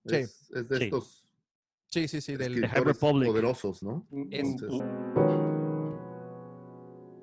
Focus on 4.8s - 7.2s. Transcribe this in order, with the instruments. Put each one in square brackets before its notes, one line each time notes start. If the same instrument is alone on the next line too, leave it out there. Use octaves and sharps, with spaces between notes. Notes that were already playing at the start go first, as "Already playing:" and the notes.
Already playing: [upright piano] B2 G#3 C4
[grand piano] D#3 [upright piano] F3 G#3 C#4 F#4 B4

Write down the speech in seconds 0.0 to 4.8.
Sí. Es, es de Sí. estos Sí, sí, sí. Del, High Republic. poderosos, ¿no? Into,